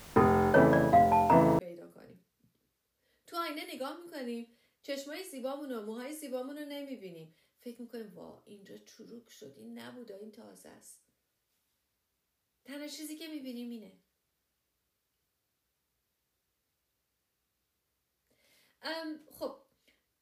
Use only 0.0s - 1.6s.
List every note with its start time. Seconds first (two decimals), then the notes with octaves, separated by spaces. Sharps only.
0.16 F1 A4
0.54 F2 C#3 E3 A3 C#5
0.73 D5
0.93 F1 F5
1.12 A5
1.30 F2 C#3 E3 A3 A#5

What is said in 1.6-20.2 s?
پیدا کنیم. تو آینه نگاه می‌کنیم چشمای زیبامون و موهای زیبامون رو نمی‌بینیم. فکر می‌کنیم وا اینجا چروک شد این نبوده این تازه است. تنها چیزی که می‌بینیم اینه. خب